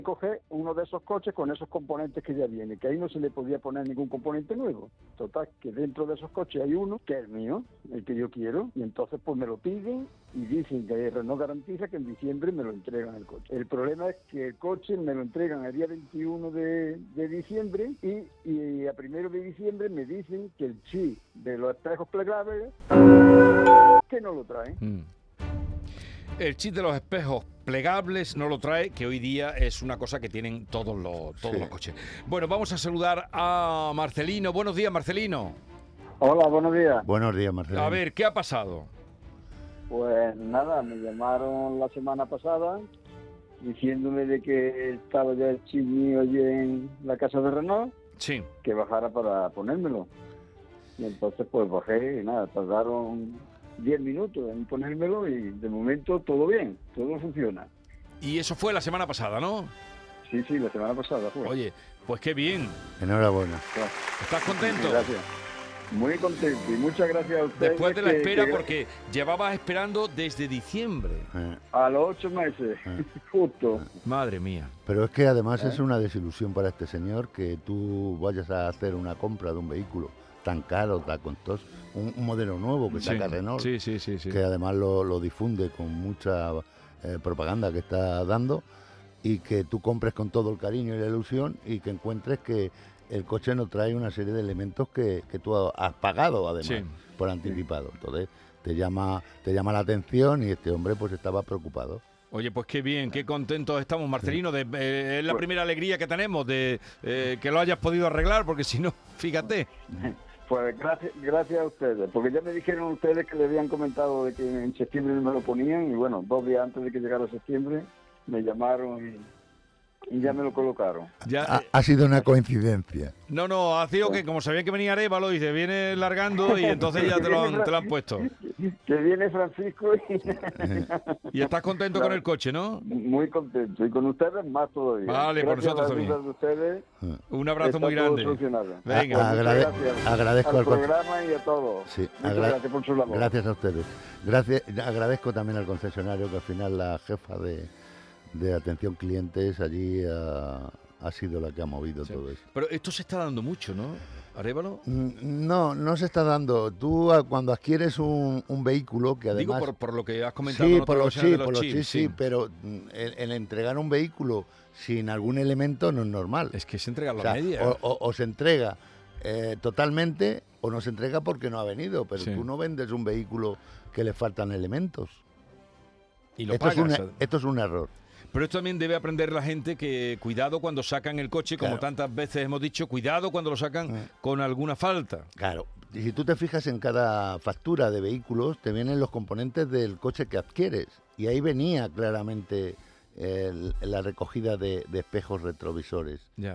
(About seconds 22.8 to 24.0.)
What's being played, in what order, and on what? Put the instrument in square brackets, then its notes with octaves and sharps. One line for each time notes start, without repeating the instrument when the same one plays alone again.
[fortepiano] A1 F#2 [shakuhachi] B4
[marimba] A5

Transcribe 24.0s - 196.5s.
que no lo traen. Mm. El chip de los espejos plegables no lo trae, que hoy día es una cosa que tienen todos los, todos Sí. los coches. Bueno, vamos a saludar a Marcelino. Buenos días, Marcelino. Hola, buenos días. Buenos días, Marcelo. A ver, ¿qué ha pasado? Pues nada, me llamaron la semana pasada diciéndome de que estaba ya el chip mío allí en la casa de Renault Sí. que bajara para ponérmelo. Y entonces pues bajé y nada, tardaron 10 minutos en ponérmelo y de momento todo bien, todo funciona. Y eso fue la semana pasada, ¿no? Sí, sí, la semana pasada fue. Oye, pues qué bien. Enhorabuena. ¿Estás contento? Gracias. Muy contento y muchas gracias a ustedes. Después de la que- espera, que- porque llevabas esperando desde diciembre. Eh, A los ocho meses, justo. Madre mía. Pero es que además es una desilusión para este señor que tú vayas a hacer una compra de un vehículo tan caro, tan costoso, un, un modelo nuevo que Sí, saca Renault, sí, sí, sí, sí. que además lo, lo difunde con mucha eh, propaganda que está dando y que tú compres con todo el cariño y la ilusión y que encuentres que el coche no trae una serie de elementos que, que tú has pagado además Sí. por anticipado. Entonces te llama, te llama la atención y este hombre pues estaba preocupado. Oye, pues qué bien, qué contentos estamos, Marcelino. De, eh, es la Pues- primera alegría que tenemos de eh, que lo hayas podido arreglar, porque si no, fíjate. Pues gracias, gracias a ustedes, porque ya me dijeron ustedes que le habían comentado de que en septiembre me lo ponían y bueno, dos días antes de que llegara septiembre me llamaron y, y ya me lo colocaron. Ya, Ha, eh, ha sido una coincidencia. no, no, ha sido que como sabía que venía Arevalo se viene largando y entonces ya te lo han, te lo han puesto. Que viene Francisco y Y estás contento con el coche, ¿no? muy contento y con ustedes más todavía. Vale, por gracias nosotros a la también. ustedes. Un abrazo muy grande. Venga. A- agrade- Muchas gracias agradezco al programa y a todos. Sí, gracias por su labor. Gracias a ustedes. Gracias, agradezco también al concesionario que al final la jefa de, de atención clientes allí ha, ha sido la que ha movido todo eso. Pero esto se está dando mucho, ¿no? Arevalo. Mm, No, no se está dando. Tú a- cuando adquieres un, un vehículo que Digo además... por, por lo que has comentado sí, por los, sí, de los por los chips, chips, sí, pero mm, el, el entregar un vehículo sin algún elemento no es normal. Es que se entrega la O sea, media. o, o- o se entrega eh, totalmente o no se entrega porque no ha venido, pero Sí. tú no vendes un vehículo que le faltan elementos. y lo Esto es, un, esto es un error. Pero esto también debe aprender la gente que cuidado cuando sacan el coche, como Claro. tantas veces hemos dicho, cuidado cuando lo sacan Mm. con alguna falta. Claro. Y si tú te fijas en cada factura de vehículos, te vienen los componentes del coche que adquieres. Y ahí venía claramente el- la recogida de, de espejos retrovisores Ya.